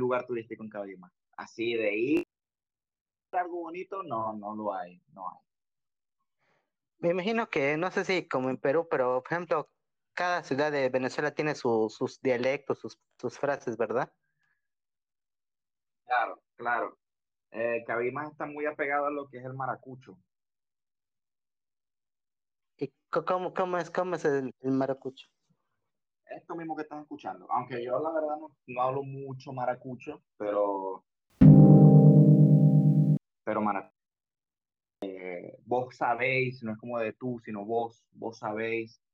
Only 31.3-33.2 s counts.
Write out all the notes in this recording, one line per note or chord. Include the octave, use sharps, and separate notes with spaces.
D3 D#3 G3 C4